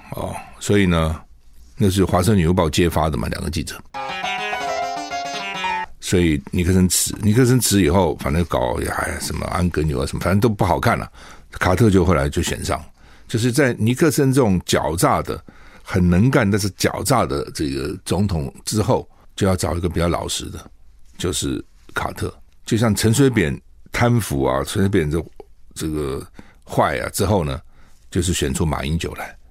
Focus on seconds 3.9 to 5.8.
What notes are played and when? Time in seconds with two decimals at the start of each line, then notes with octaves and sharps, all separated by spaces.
3.94 C3 G#5
4.09 F#3 G5
4.23 G3 F#5
4.38 G#3
4.52 B3 F#5
4.60 C#4 F5
4.67 C4 E5
4.77 F5
4.82 C4
4.96 D4
5.11 C#4 F5
5.25 C#4
5.33 G#3
5.39 G3
5.54 F#3
5.64 A#5
5.69 A5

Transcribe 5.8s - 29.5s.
所以尼克森辞，尼克森辞以后，反正搞呀什么安格纽啊什么，反正都不好看了。卡特就后来就选上，就是在尼克森这种狡诈的、很能干但是狡诈的这个总统之后，就要找一个比较老实的，就是卡特。就像陈水扁贪腐啊，陈水扁这这个坏啊之后呢，就是选出马英九来，